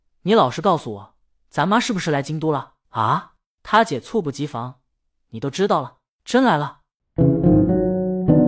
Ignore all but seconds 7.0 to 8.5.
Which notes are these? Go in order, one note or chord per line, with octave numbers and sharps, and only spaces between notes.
C#3 E3
G#1 D#3 F3
F#3
D#3 F#3 B3 D4